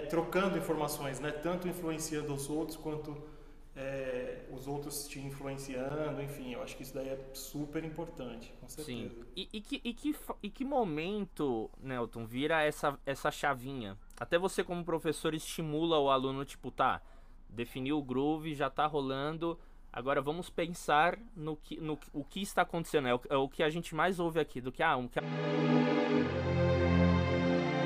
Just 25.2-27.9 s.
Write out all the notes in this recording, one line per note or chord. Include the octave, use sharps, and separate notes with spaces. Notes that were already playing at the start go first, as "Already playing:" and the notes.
Already playing: D#3 B3 D4 G#4
F2 C3 F3 C5
D3 F3 C4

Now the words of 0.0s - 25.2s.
Trocando informações, né? Tanto influenciando os outros quanto é, os outros te influenciando, enfim, eu acho que isso daí é super importante, com certeza. Sim. E, e, que, e, que, e que momento, Nelton, vira essa, essa chavinha? Até você, como professor, estimula o aluno, tipo, tá, definiu o groove, já tá rolando, agora vamos pensar no que, no, o que está acontecendo. É o, é o que a gente mais ouve aqui, do que, ah, o que